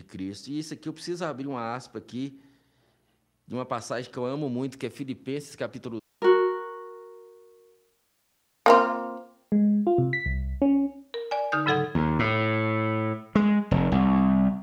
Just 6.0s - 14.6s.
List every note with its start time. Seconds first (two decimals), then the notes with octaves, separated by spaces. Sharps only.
6.22 F#4 A#4
8.66 A#3 C4 F4
9.52 G#3
9.87 F4
9.98 C3
10.13 B6
10.26 C2
10.62 C#4
11.14 A#4
11.31 D5 G#5
11.52 D3 D#4 D#6 G6
11.66 G#2 C#3 F#3 A4 F#5 G#6
11.95 D#2
12.19 A2
13.35 G#3
13.71 F1
13.92 C2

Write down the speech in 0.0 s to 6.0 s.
Cristo. E isso aqui eu preciso abrir uma aspa aqui de uma passagem que eu amo muito, que é Filipenses capítulo